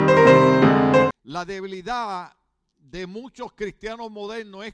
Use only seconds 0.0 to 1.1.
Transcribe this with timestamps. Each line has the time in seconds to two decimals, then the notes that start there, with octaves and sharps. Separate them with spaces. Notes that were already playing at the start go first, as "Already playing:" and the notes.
Already playing: F2 D#3 G3
0.08 C5
0.17 A#4
0.25 C3 D#3 G3 C5
0.62 F2 D3 G#3
0.94 C5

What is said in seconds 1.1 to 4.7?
la debilidad de muchos cristianos modernos es